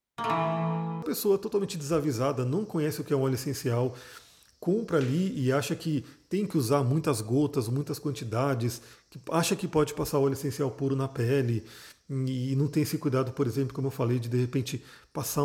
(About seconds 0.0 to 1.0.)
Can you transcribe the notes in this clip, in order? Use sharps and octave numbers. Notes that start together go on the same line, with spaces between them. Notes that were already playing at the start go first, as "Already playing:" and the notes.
A#3
A3
E3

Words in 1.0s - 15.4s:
pessoa é totalmente desavisada, não conhece o que é um óleo essencial, compra ali e acha que tem que usar muitas gotas, muitas quantidades, acha que pode passar óleo essencial puro na pele e não tem esse cuidado, por exemplo, como eu falei, de de repente passar